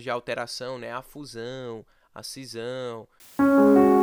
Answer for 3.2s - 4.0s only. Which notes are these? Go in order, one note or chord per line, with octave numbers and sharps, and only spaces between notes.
C#4
G#3
F#4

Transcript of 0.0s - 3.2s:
de alteração, né? A fusão, a cisão,